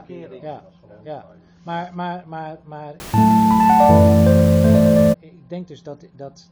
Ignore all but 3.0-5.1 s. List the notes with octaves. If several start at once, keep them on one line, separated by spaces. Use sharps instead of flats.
A2 F#3 A3 A5
B5
A5
F#5
D5
F#2 E3 A3
C5
G2 E3 A3 C5
D5
C5
D5